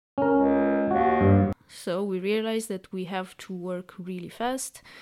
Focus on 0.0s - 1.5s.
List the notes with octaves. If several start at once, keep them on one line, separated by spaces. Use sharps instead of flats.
C#4 A#4
C#2
D#2 F#4
G2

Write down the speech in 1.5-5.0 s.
So we realized that we have to work really fast